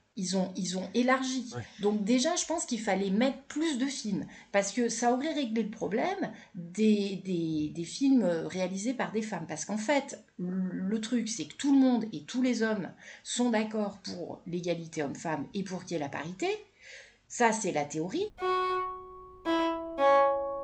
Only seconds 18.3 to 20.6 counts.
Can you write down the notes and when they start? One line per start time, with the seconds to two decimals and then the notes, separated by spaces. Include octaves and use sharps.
18.40 F#4
19.46 E4
19.99 C#4